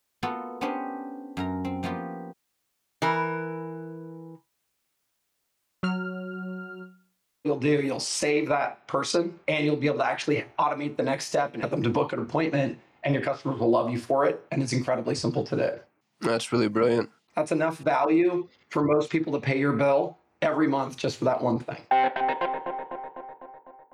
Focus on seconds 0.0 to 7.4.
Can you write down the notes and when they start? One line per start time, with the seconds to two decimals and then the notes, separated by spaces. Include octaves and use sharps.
0.23 A#3 B3 F4 F#4 A4
0.61 B3 C#4 D4 G4 C5
1.37 F#2 A#4 A#5
1.65 C4
1.83 F3 A#3 B3 F4 G4
3.02 E3 A#4
5.83 F#3 F6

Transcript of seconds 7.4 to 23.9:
you'll do? You'll save that person and you'll be able to actually automate the next step and get them to book an appointment. And your customers will love you for it. And it's incredibly simple to do. That's really brilliant. That's enough value for most people to pay your bill every month just for that one thing.